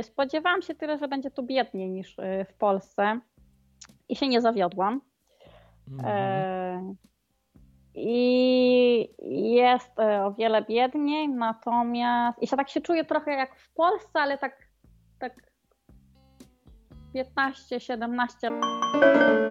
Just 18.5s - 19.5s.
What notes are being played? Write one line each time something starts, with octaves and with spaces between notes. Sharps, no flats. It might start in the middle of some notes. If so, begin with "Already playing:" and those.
Already playing: A#3 D4
C#6
C#6
D4
C#4 E4 C#5
A#3 D4
C#5
A3